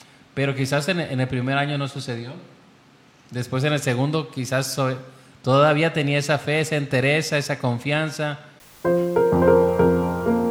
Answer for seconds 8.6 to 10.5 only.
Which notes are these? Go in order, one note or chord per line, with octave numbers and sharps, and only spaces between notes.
F3 C5
A#4
F2
C5
A#4
F2 A#4
A#3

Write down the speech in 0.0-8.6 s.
Pero quizás en el primer año no sucedió. Después en el segundo quizás todavía tenía esa fe, esa entereza, esa confianza